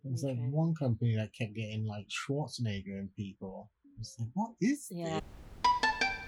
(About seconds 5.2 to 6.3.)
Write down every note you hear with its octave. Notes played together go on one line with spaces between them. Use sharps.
B5
A5
G5